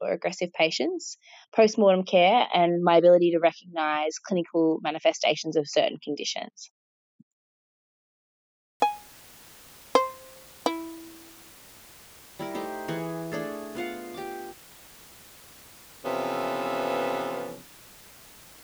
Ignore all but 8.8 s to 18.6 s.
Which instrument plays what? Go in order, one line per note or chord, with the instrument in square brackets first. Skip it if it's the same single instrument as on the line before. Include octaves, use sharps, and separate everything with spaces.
[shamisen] G#5
C5
E4
[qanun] G3 E4 A#4
A3 D#4 G4 C5
E3 G#4 C#6
A3 D4 G#4 A4
B3 F4 F5 F#5
G4 D6
[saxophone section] C3 E3 F3 B3 C#4 A4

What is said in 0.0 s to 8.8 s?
or aggressive patients, post mortem care, and my ability to recognize clinical manifestations of certain conditions.